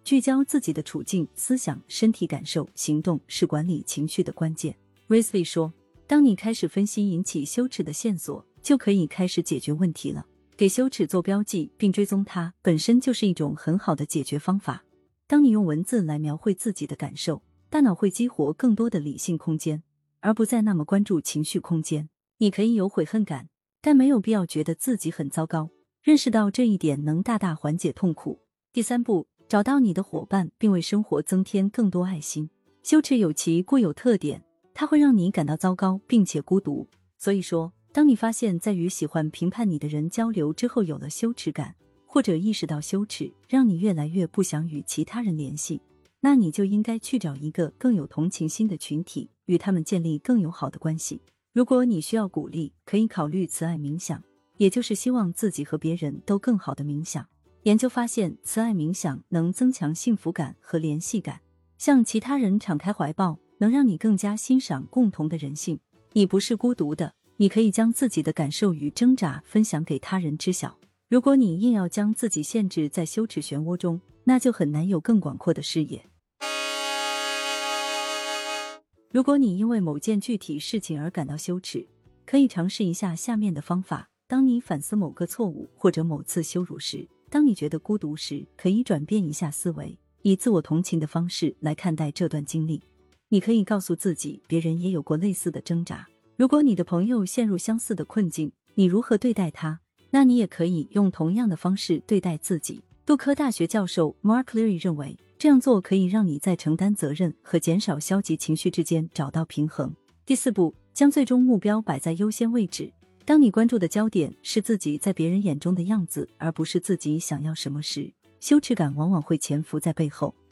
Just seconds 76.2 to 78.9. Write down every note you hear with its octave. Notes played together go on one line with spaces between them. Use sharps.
C#4 D#4 G#4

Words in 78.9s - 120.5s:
如果你因为某件具体事情而感到羞耻，可以尝试一下下面的方法：当你反思某个错误或者某次羞辱时，当你觉得孤独时，可以转变一下思维，以自我同情的方式来看待这段经历。你可以告诉自己，别人也有过类似的挣扎。如果你的朋友陷入相似的困境，你如何对待他？那你也可以用同样的方式对待自己。杜科大学教授 Mark Leary 认为，这样做可以让你在承担责任和减少消极情绪之间找到平衡。第四步，将最终目标摆在优先位置。当你关注的焦点是自己在别人眼中的样子，而不是自己想要什么时，羞耻感往往会潜伏在背后。